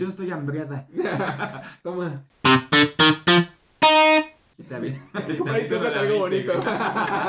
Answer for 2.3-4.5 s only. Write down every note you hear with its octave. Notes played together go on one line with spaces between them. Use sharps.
C3
D3
D#3
F3
D#4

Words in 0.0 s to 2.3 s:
Yo estoy hambriada. toma.